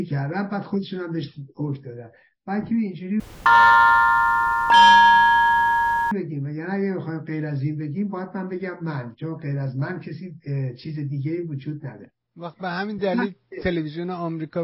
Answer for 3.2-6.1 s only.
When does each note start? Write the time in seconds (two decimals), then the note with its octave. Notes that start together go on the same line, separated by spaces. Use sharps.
3.46 A#5 C6 D6 F6 A6
4.70 A#5 G#6 G7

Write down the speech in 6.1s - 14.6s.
بگیم؟ و یعنی اگه بخوایم غیر از این بگیم باید من بگم من. چون غیر از من کسی چیز دیگه وجود نداره. وقت به همین دلیل تلویزیون آمریکا